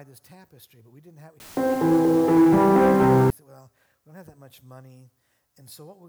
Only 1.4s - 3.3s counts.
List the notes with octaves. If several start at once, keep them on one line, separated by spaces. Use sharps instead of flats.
C4
E3
E3
E3
G3
C4
C3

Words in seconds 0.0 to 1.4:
this tapestry, but we didn't have. We